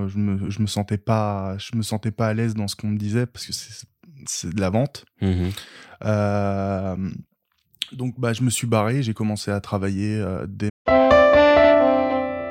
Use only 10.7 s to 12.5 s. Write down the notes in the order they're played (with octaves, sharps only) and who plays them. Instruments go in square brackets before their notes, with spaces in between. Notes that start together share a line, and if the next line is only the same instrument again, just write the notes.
[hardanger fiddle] C4 [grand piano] E5
[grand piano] D5
[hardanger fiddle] D4 [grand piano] D5
[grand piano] E5
[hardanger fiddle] C4